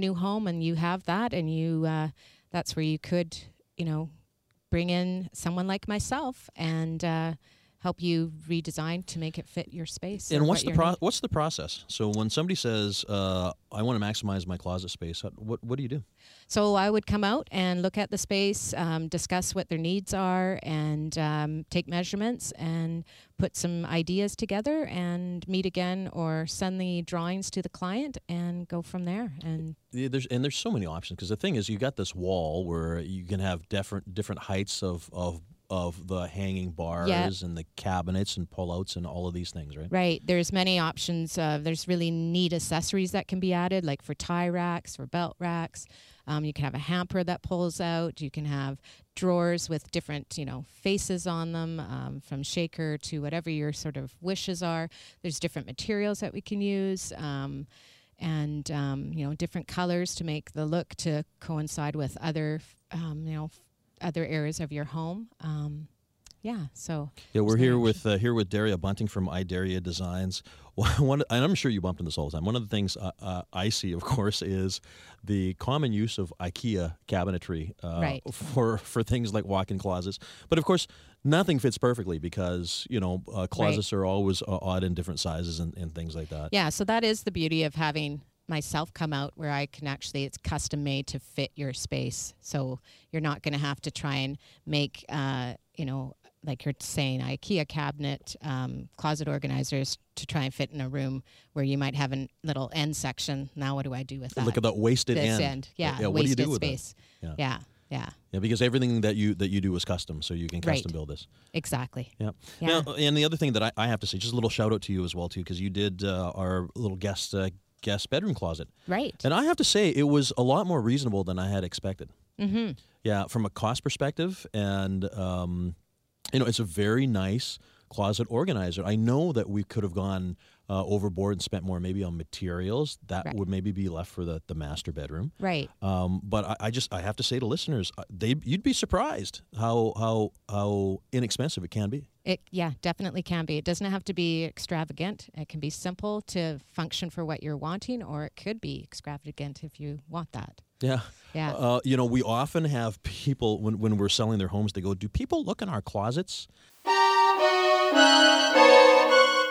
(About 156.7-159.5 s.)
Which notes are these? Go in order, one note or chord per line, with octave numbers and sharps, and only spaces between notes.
G4 A#5
F#4 D#5
C#4 D#4 E5 F#6 G6
B3 D#4 C5 C#5 A5 C#7
C5 C#6 F#6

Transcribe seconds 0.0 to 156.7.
new home and you have that, and you uh, that's where you could you know bring in someone like myself and. Uh, help you redesign to make it fit your space. And what's what the pro- what's the process? So when somebody says, uh, "I want to maximize my closet space," what what do you do? So I would come out and look at the space, um, discuss what their needs are, and um, take measurements and put some ideas together and meet again or send the drawings to the client and go from there. And Yeah, there's and there's so many options because the thing is, you got this wall where you can have different different heights of of of the hanging bars and the cabinets and pullouts and all of these things, right? right, there's many options. Uh, there's really neat accessories that can be added, like for tie racks, for belt racks. Um, you can have a hamper that pulls out. You can have drawers with different, you know, faces on them, um, from shaker to whatever your sort of wishes are. There's different materials that we can use. Um, and um, you know different colors to make the look to coincide with other um, you know other areas of your home. Um, yeah, so Yeah, we're here with uh, here with Daria Bunting from I Dare-Ya Designs. One, and I'm sure you bump into this all the time. One of the things uh, uh, I see, of course, is the common use of IKEA cabinetry uh, Right. for for things like walk-in closets. But of course, nothing fits perfectly because you know uh, closets are always uh, odd in different sizes and, and things like that. Yeah, so that is the beauty of having myself come out where I can actually it's custom made to fit your space. So you're not going to have to try and make uh, you know like you're saying IKEA cabinet um, closet organizers to try and fit in a room where you might have a little end section. Now what do I do with that? Look at that wasted end. end. Yeah, yeah. What do you wasted do with space. that? Yeah. yeah, Yeah, because everything that you that you do is custom, so you can custom Right. build this. exactly. Yeah. Yeah. Now, and the other thing that I, I have to say, just a little shout out to you as well too, because you did uh, our little guest uh, guest bedroom closet, Right. and I have to say it was a lot more reasonable than I had expected. Mm-hmm. Yeah, from a cost perspective, and um, you know, it's a very nice closet organizer. I know that we could have gone uh, overboard and spent more maybe on materials. That Right. would maybe be left for the, the master bedroom. Right. Um, but I, I just I have to say to listeners, uh, they you'd be surprised how how how inexpensive it can be. It yeah, definitely can be. It doesn't have to be extravagant. It can be simple to function for what you're wanting, or it could be extravagant if you want that. Yeah. Yeah. Uh, you know, we often have people when, when we're selling their homes, they go, Do people look in our closets?